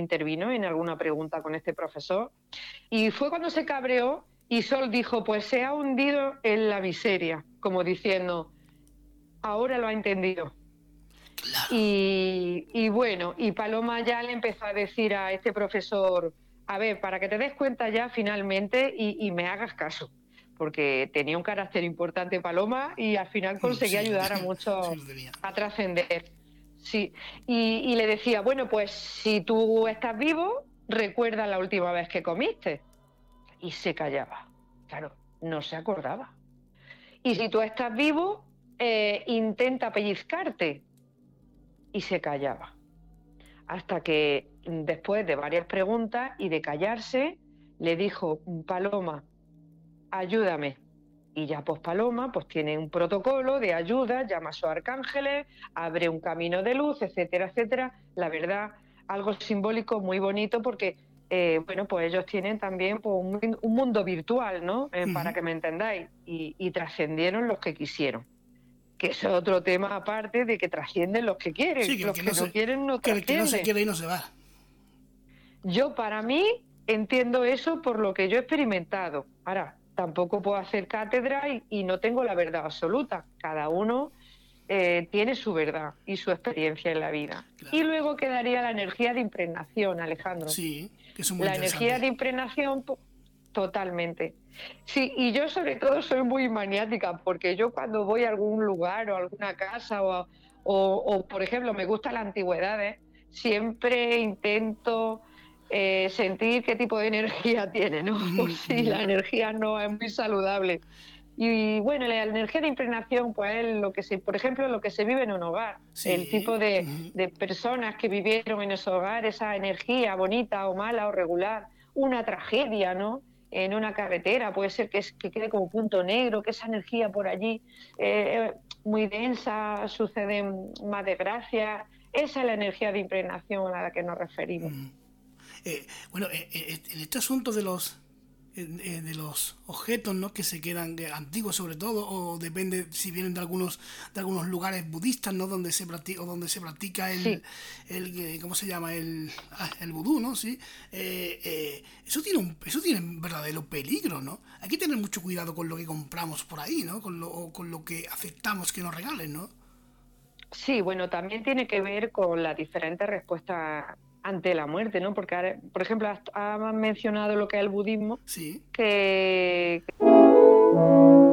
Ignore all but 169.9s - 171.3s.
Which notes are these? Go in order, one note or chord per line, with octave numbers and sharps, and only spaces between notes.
A#3 C#4 E4 G4 G#4
E4 A4 B4
E3 C#4